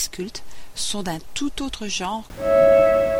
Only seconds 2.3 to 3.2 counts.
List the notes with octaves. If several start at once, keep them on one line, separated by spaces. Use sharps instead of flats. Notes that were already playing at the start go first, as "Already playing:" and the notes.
C#5 E5